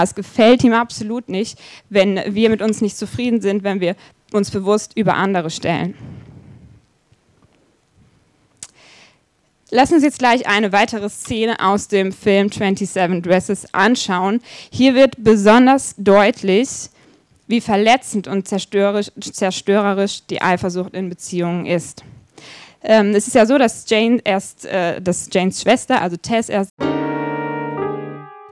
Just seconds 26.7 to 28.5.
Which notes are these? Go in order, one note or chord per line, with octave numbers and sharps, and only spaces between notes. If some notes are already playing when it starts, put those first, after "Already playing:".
D3 A3 B3 C#4 D#4 G4 A#4
G4 G#4